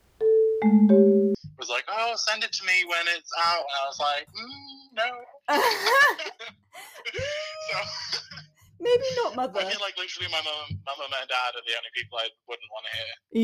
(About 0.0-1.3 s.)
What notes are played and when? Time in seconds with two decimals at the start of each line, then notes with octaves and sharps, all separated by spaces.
0.21 A4
0.62 G#3 A3
0.89 G4 C#5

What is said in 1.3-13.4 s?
was like, "Oh, send it to me when it's out." And I was like, mm, "No." so Maybe not mother. I feel like literally my mum, mum and my dad are the only people I wouldn't want to hear.